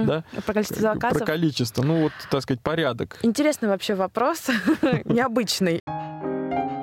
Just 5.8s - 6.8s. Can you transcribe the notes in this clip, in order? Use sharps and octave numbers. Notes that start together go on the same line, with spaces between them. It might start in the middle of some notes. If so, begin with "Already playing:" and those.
D#3 G#5
G3 C4 D#4
F5
C#3 G5